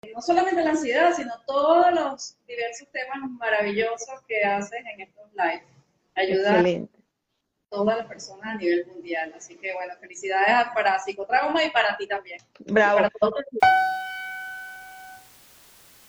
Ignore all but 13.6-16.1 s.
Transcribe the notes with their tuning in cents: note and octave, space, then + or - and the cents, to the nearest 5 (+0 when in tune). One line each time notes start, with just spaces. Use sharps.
F#5 +30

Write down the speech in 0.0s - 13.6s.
no solamente la ansiedad, sino todos los diversos temas maravillosos que haces en estos lives. Ayuda a todas las personas a nivel mundial. Así que bueno, felicidades para Psicotrauma y para ti también. Bravo.